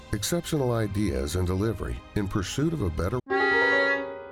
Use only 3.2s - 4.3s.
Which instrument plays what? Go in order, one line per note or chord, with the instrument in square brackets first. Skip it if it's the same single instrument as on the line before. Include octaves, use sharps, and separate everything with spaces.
[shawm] C#4 [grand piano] G4
[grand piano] G#4
A#4
B4
C#5